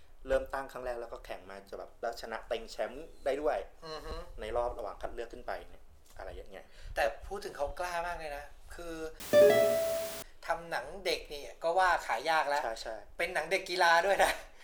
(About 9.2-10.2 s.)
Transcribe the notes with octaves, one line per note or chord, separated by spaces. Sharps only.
D5
G#4
E5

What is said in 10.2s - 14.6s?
ทำหนังเด็กนี่ก็ว่าขายยากแล้ว ใช่ใช่เป็นหนังเด็กกีฬาด้วยนะ